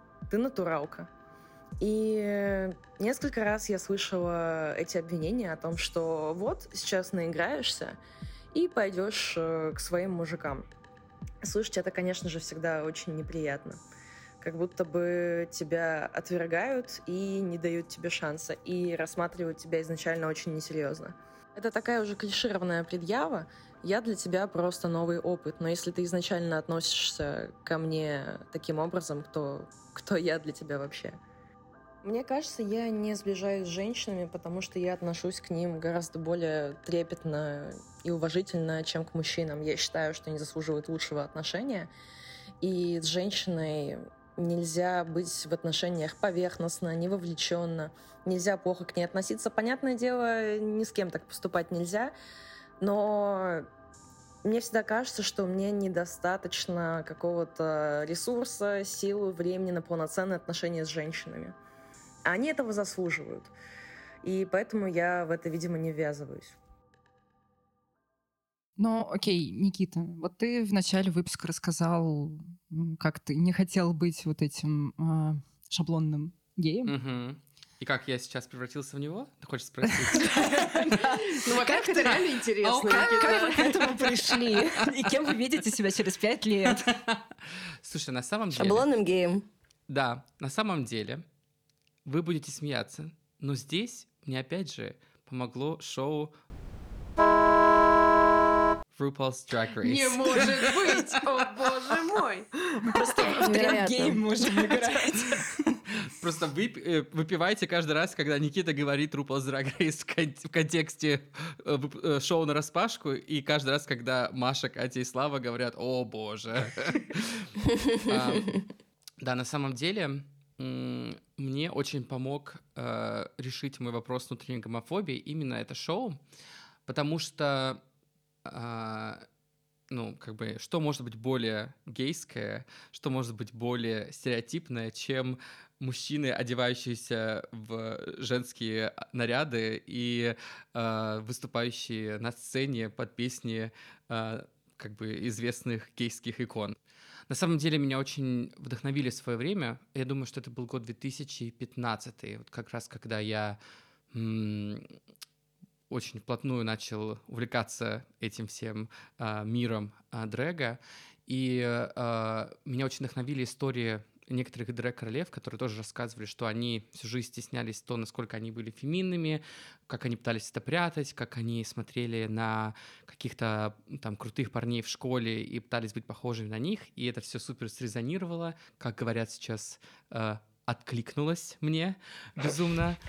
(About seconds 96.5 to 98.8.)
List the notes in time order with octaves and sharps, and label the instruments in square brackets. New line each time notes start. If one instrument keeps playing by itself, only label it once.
[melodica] G#3 E4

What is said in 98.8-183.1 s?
RuPaul's Drag Race. Не может быть! О, боже мой! Просто в Невероятно. гейм можем играть. Просто вы э, выпивайте каждый раз, когда Никита говорит RuPaul's Drag Race в, кон- в контексте э, вып- э, шоу на распашку, и каждый раз, когда Маша, Катя и Слава говорят «О, боже». А, Да, на самом деле мне очень помог э, решить мой вопрос внутренней гомофобии именно это шоу, потому что а, ну, как бы, что может быть более гейское, что может быть более стереотипное, чем мужчины, одевающиеся в женские наряды и э, выступающие на сцене под песни э, как бы известных гейских икон. На самом деле меня очень вдохновили в свое время. Я думаю, что это был год 2015, вот как раз когда я очень вплотную начал увлекаться этим всем э, миром э, дрэга. И э, меня очень вдохновили истории некоторых дрэк-королев, которые тоже рассказывали, что они всю жизнь стеснялись то, насколько они были феминными, как они пытались это прятать, как они смотрели на каких-то там крутых парней в школе и пытались быть похожими на них, и это все супер срезонировало, как говорят сейчас э, откликнулась мне безумно.